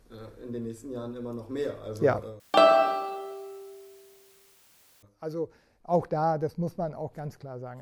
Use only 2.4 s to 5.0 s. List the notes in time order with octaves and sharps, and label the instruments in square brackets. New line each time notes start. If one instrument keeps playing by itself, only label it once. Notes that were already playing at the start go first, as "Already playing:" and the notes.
[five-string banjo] G4 E5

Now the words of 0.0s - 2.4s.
Äh, in den nächsten Jahren immer noch mehr. Also, ja, äh,